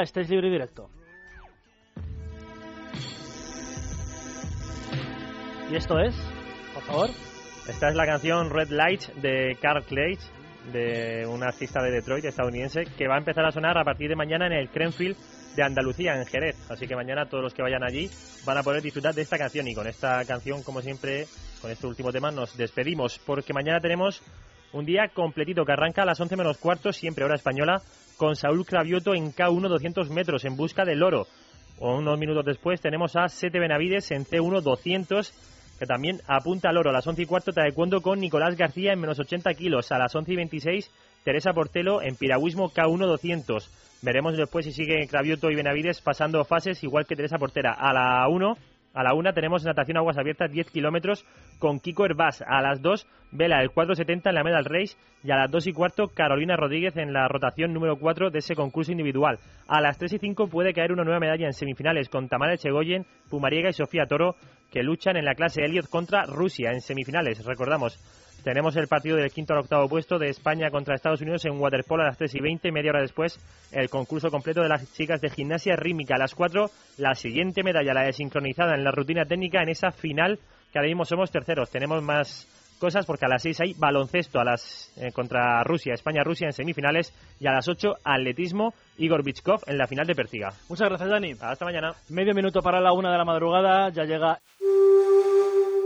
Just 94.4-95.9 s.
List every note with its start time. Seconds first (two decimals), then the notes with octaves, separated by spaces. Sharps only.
94.62 G4